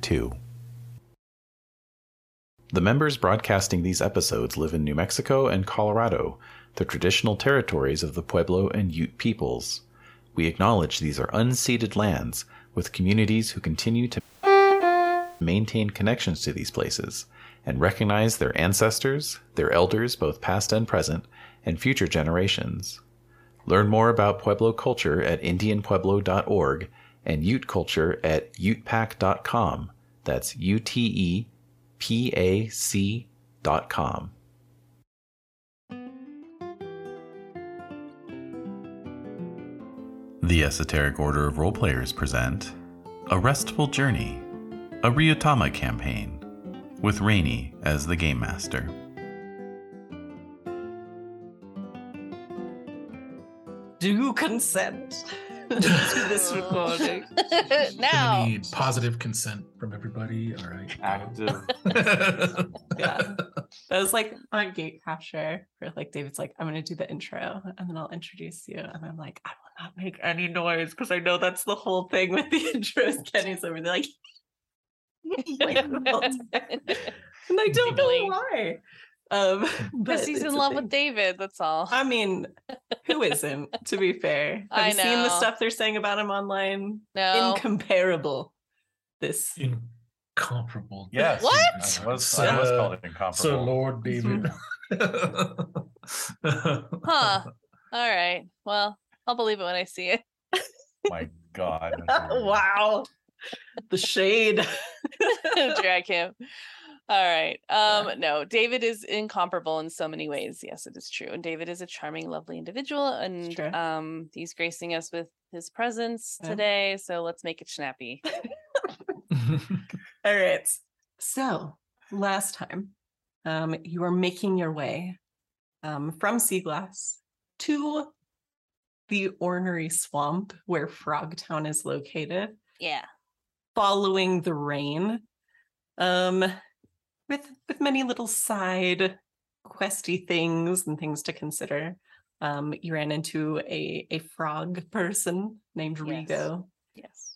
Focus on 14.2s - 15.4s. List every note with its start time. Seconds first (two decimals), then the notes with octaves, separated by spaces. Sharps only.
14.44 G4
14.83 F4